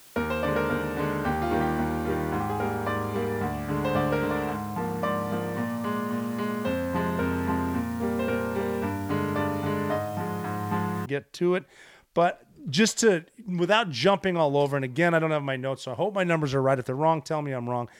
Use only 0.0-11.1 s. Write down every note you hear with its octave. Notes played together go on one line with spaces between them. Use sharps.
D#2 A#4
C5
D3 G#3 D5
A#4
D#2 A#4
D3 G#3
D#2 G4
F4
D#3 G3 A#3
G4
D#2
D#3 G3 A#3 F4
G#2
G4
G#4
G3 A#3 A#4
G#2 D5
G3 A#3
D2
D3 G#3
C5
D2 D5
A#4
D3 G#3
D5
G#2
F3 A#3
G#2 D5
F3 A#3
A#2
G#3
A#2
G#3
F2 C5
C3 F3 G#3
F2 A#4
C3 F3 G#3
A#2
G3 A#3
C5
A#2 A#4
G3 A#3
G2
D3 G#3
G2 D5
D3 G#3
G#2 D#5
F3 G#3
G#2
F3 G#3